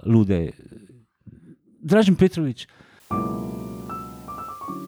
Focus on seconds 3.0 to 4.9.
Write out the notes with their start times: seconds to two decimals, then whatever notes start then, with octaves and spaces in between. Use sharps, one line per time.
3.10 C#2 B2 F#3 A#3 E4 D6
3.89 E6
4.28 D6
4.38 E6
4.48 D6
4.61 C#6
4.68 D3 F#3 C#4 E4 D6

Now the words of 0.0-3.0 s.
lude. Dražen Petrovič,